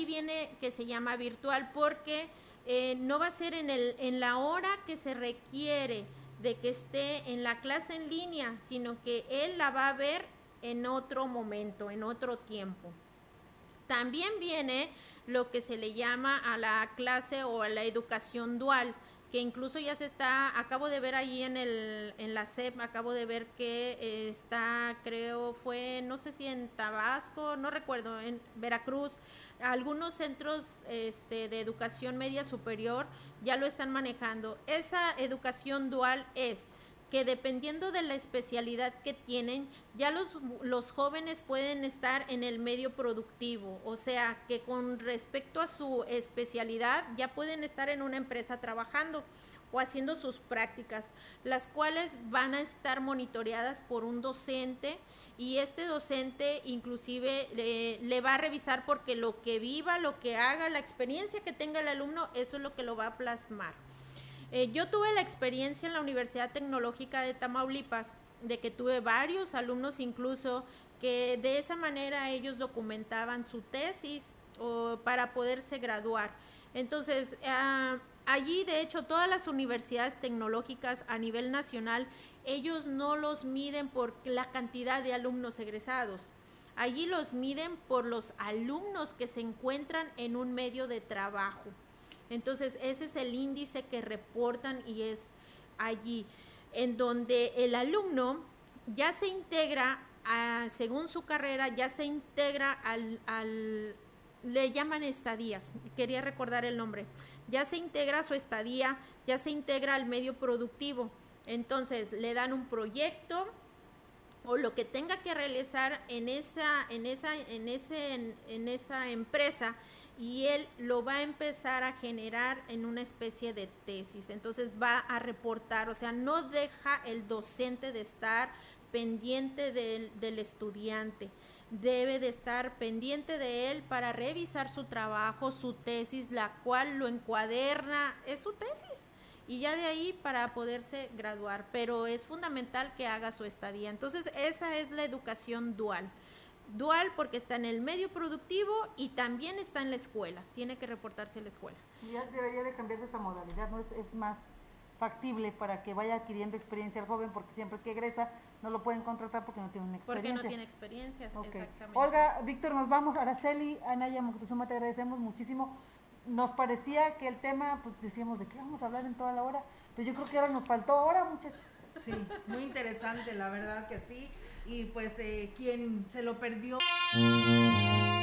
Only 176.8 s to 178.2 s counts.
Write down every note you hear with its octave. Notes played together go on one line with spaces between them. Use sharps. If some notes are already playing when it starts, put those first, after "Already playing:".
Already playing: F4
A#2
A#2
G#2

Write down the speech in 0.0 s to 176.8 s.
viene que se llama virtual porque eh, no va a ser en, el, en la hora que se requiere de que esté en la clase en línea, sino que él la va a ver en otro momento, en otro tiempo. También viene lo que se le llama a la clase o a la educación dual, que incluso ya se está, acabo de ver ahí en, el, en la SEP, acabo de ver que eh, está, creo, fue, no sé si en Tabasco, no recuerdo, en Veracruz, algunos centros este, de educación media superior ya lo están manejando. Esa educación dual es que dependiendo de la especialidad que tienen, ya los, los, jóvenes pueden estar en el medio productivo, o sea, que con respecto a su especialidad ya pueden estar en una empresa trabajando o haciendo sus prácticas, las cuales van a estar monitoreadas por un docente y este docente inclusive le, le va a revisar porque lo que viva, lo que haga, la experiencia que tenga el alumno, eso es lo que lo va a plasmar. Eh, yo tuve la experiencia en la Universidad Tecnológica de Tamaulipas de que tuve varios alumnos incluso que de esa manera ellos documentaban su tesis para poderse graduar. Entonces, ah, allí de hecho todas las universidades tecnológicas a nivel nacional, ellos no los miden por la cantidad de alumnos egresados. Allí los miden por los alumnos que se encuentran en un medio de trabajo. Entonces, ese es el índice que reportan y es allí, en donde el alumno ya se integra, según su carrera, ya se integra al, al, le llaman estadías, quería recordar el nombre, ya se integra a su estadía, ya se integra al medio productivo. Entonces, le dan un proyecto, o lo que tenga que realizar en esa, en esa, en ese, en, esa empresa y él lo va a empezar a generar en una especie de tesis. Entonces va a reportar, o sea, no deja el docente de estar pendiente del, del estudiante, debe de estar pendiente de él para revisar su trabajo, su tesis, la cual lo encuaderna, es su tesis y ya de ahí para poderse graduar, pero es fundamental que haga su estadía. Entonces, esa es la educación dual. Dual porque está en el medio productivo y también está en la escuela, tiene que reportarse a la escuela. Ya debería de cambiar de esa modalidad, ¿no? Es, es más factible para que vaya adquiriendo experiencia el joven, porque siempre que egresa no lo pueden contratar porque no tiene una experiencia. Porque no tiene experiencia, exactamente. Olga, Víctor, nos vamos. Araceli, Anaya Moctezuma, te agradecemos muchísimo nos parecía que el tema, pues decíamos de qué vamos a hablar en toda la hora, pero yo creo que ahora nos faltó hora, muchachos. Sí, muy interesante, la verdad que sí. Y pues eh, quien se lo perdió